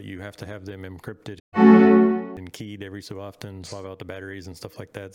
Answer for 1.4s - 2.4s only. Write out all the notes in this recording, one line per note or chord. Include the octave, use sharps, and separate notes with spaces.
F#3 A3 C#4 F#4 A4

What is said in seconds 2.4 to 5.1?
and keyed every so often, swap out the batteries and stuff like that.